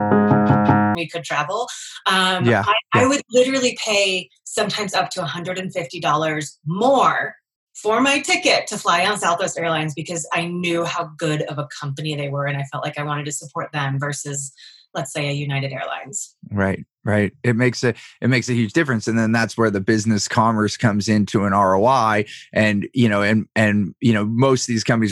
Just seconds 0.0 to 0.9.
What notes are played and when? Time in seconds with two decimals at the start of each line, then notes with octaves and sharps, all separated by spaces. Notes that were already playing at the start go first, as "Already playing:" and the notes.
Already playing: G#2
0.11 G#3
0.31 G#2
0.49 G#2
0.69 G#2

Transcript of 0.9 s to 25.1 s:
we could travel um, yeah, I, yeah. I would literally pay sometimes up to $150 more for my ticket to fly on Southwest Airlines because I knew how good of a company they were and I felt like I wanted to support them versus let's say a United Airlines. Right. Right? It makes a it makes a huge difference and then that's where the business commerce comes into an roi and you know and and you know most of these companies